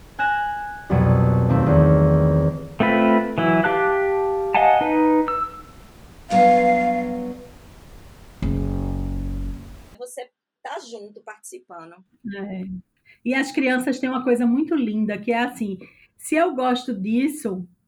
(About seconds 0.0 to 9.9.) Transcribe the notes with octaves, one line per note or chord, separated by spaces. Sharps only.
G#5 F#6 A#6 E7
C2 F2 B2 F#3 D#7
D#2 A3 C4
E2 D#3
A3 C4 F4 B4
E3 F#3 E4
G4 F5 A5 F#6
D#5 F5 F#5 G#5 A5
D#4 B4
E6
G2 F#3 B3 F5
F#1